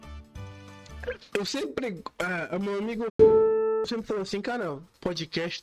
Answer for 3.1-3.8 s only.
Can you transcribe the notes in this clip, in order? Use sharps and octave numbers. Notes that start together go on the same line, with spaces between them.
A4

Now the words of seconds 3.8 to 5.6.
sempre falou assim, cara, podcast